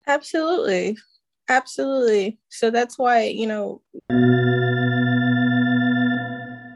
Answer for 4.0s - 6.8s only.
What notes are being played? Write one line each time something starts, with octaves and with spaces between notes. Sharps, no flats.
B2 B3 F5 A6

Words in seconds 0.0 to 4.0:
Absolutely. Absolutely. So that's why, you know,